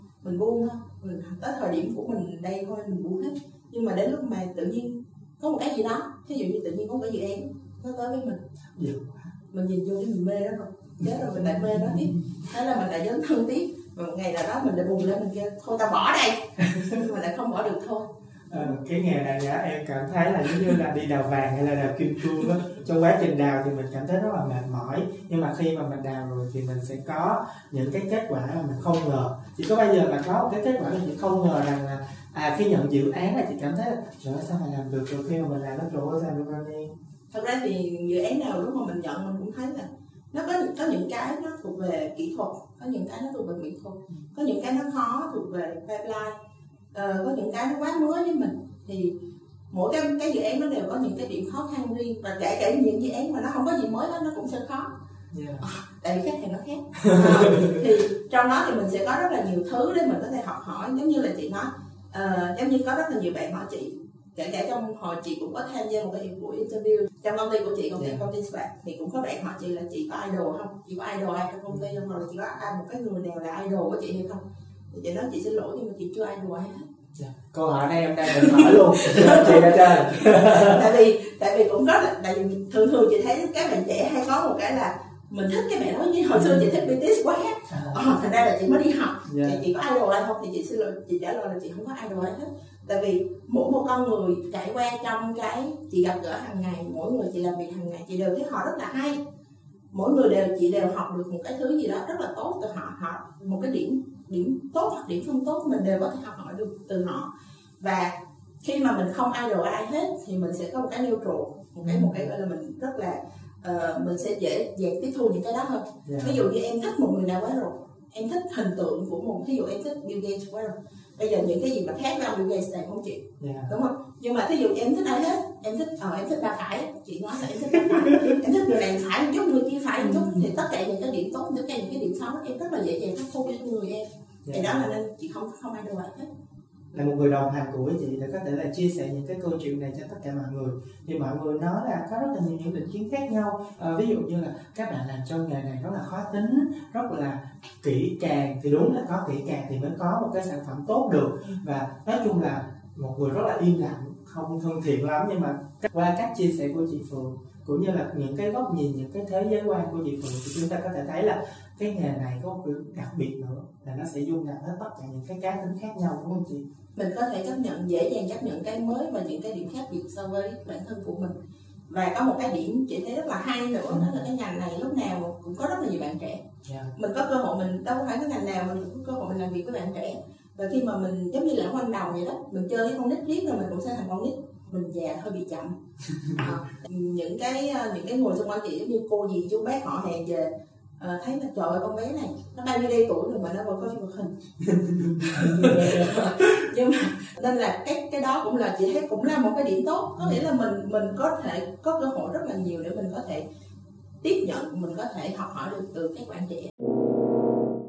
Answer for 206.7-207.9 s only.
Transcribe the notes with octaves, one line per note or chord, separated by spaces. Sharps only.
C2 B2 D3 A#3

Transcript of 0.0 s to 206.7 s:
mình buông thôi. Mình tới thời điểm của mình đây thôi mình buông hết. Nhưng mà đến lúc mà tự nhiên có một cái gì đó ví dụ như tự nhiên có một cái dự án nó tới với mình. Nhiều mình nhìn vô cái mình mê đó không, chết rồi mình lại mê nó tiếp. Thế là mình lại dấn thân tiếp. Và một ngày nào đó mình lại bùng lên mình kêu thôi tao bỏ đây. Mà lại không bỏ được thôi. Ờ, cái nghề này á, em cảm thấy là giống như là đi đào vàng hay là đào kim cương á, trong quá trình đào thì mình cảm thấy rất là mệt mỏi. Nhưng mà khi mà mình đào rồi thì mình sẽ có những cái kết quả mà mình không ngờ. Chỉ có bây giờ mà có một cái kết quả mà chị không ngờ rằng là à khi nhận dự án là chị cảm thấy là trời ơi sao mà làm được? Rồi khi mà mình làm nó rồi sao được bao nhiêu thật ra thì dự án nào lúc mà mình nhận mình cũng thấy là nó có có những cái nó thuộc về kỹ thuật có những cái nó thuộc về mỹ thuật có những cái nó khó thuộc về pipeline. Ờ, có những cái nó quá mới với mình. Thì mỗi cái cái dự án nó đều có những cái điểm khó khăn riêng và kể cả những dự án mà nó không có gì mới hết nó cũng sẽ khó. Yeah. tại vì khách hàng nó khác. Ờ, thì trong đó thì mình sẽ có rất là nhiều thứ để mình có thể học hỏi. Giống như là chị nói ờ, giống như có rất là nhiều bạn hỏi chị kể cả trong hồi chị cũng có tham gia một cái buổi interview. Trong công ty của chị công ty Yeah. công ty Spark thì cũng có bạn hỏi chị là chị có idol không? Chị có idol ai trong công ty không? Hoặc là chị có ai một cái người nào là idol của chị hay không? Thì chị nói chị xin lỗi nhưng mà chị chưa idol ai hết. Dạ. câu hỏi này em đang định hỏi luôn. Chị đã chơi tại vì tại vì cũng có là tại vì thường thường chị thấy các bạn trẻ hay có một cái là mình thích cái bạn đó như hồi xưa chị thích BTS quá ờ, thành ra là chị mới đi học. Dạ. chị chỉ có idol ai không thì chị xin lỗi chị trả lời là chị không có idol ai hết tại vì mỗi một con người trải qua trong cái chị gặp gỡ hàng ngày mỗi người chị làm việc hàng ngày chị đều thấy họ rất là hay. Mỗi người đều chị đều học được một cái thứ gì đó rất là tốt từ họ. Họ một cái điểm điểm tốt hoặc điểm không tốt mình đều có thể học hỏi được từ họ. Và khi mà mình không idol ai hết thì mình sẽ có một cái neutral một cái một cái gọi là mình rất là uh, mình sẽ dễ dàng tiếp thu những cái đó hơn. Yeah. ví dụ như em thích một người nào quá rồi em thích hình tượng của một ví dụ em thích Bill Gates quá rồi bây giờ những cái gì mà khác ông Bill Gates này không chịu yeah. đúng không? Nhưng mà ví dụ em thích ai hết em thích ờ em thích ba phải chị nói là em thích ba phải em thích người này phải một chút người kia phải một chút thì tất cả những cái điểm tốt tất cả những cái điểm xấu em rất là dễ dàng tiếp thu cho người em. Thì đó là nên chị không không ai được hết là một người đồng hành của chị để có thể là chia sẻ những cái câu chuyện này cho tất cả mọi người. Thì mọi người nói là có rất là nhiều những định kiến khác nhau. À, ví dụ như là các bạn làm trong nghề này rất là khó tính rất là kỹ càng. Thì đúng là có kỹ càng thì mới có một cái sản phẩm tốt được. Và nói chung là một người rất là im lặng không thân thiện lắm. Nhưng mà qua cách chia sẻ của chị Phượng cũng như là những cái góc nhìn những cái thế giới quan của chị Phượng thì chúng ta có thể thấy là cái nghề này có một đặc biệt nữa là nó sẽ dung nạp hết tất cả những cái cá tính khác nhau đúng không chị? Mình có thể chấp nhận dễ dàng chấp nhận cái mới và những cái điểm khác biệt so với bản thân của mình. Và có một cái điểm chị thấy rất là hay nữa đó là cái ngành này lúc nào cũng có rất là nhiều bạn trẻ. Yeah. Dạ. mình có cơ hội mình đâu phải cái ngành nào mình cũng có cơ hội mình làm việc với bạn trẻ. Và khi mà mình giống như là ban đầu vậy đó mình chơi với con nít riết rồi mình cũng sẽ thành con nít. Mình già hơi bị chậm. À, những cái những cái người xung quanh chị giống như cô gì chú bác họ hàng về à, thấy là trời ơi con bé này nó bao nhiêu đây tuổi rồi mà nó vẫn có phim hoạt hình. Nhưng mà nên là cái cái đó cũng là chị thấy cũng là một cái điểm tốt. Có nghĩa là mình mình có thể có cơ hội rất là nhiều để mình có thể tiếp nhận mình có thể học hỏi được từ các bạn trẻ.